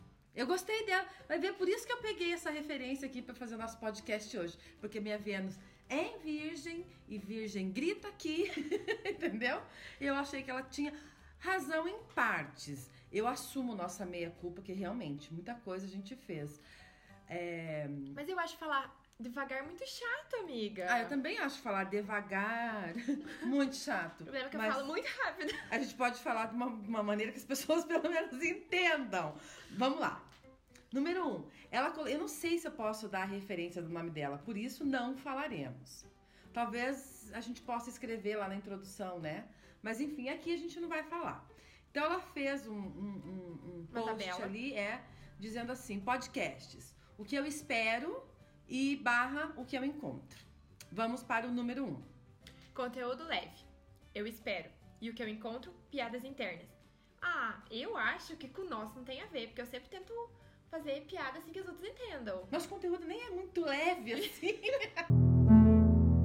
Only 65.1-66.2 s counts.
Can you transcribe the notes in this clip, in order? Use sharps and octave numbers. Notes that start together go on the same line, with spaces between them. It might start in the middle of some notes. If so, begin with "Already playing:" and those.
Already playing: E2 B2
A3